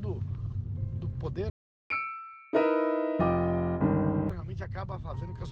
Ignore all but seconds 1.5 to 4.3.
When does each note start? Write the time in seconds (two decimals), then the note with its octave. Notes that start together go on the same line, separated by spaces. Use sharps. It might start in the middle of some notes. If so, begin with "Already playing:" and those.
1.90 E6 C#7 D7
2.53 D#4 E4 A#4 B4 D#5 E5
3.19 F1 F4 D#5 G5 D6
3.81 G1 C#2 D#3